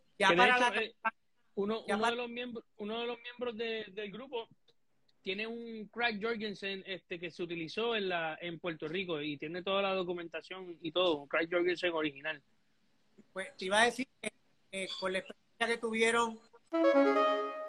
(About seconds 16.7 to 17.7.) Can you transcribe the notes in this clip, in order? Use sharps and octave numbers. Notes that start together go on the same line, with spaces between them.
E4
C#5
C#4
G#4
D#5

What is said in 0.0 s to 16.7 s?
ya para hecho, la eh, uno, Ya uno de los miembros, uno de los miembros de- del grupo tiene un Craig Jorgensen este que se utilizó en la en Puerto Rico y tiene toda la documentación y todo, un Craig Jorgensen original. Pues te iba a decir que eh, con la experiencia que tuvieron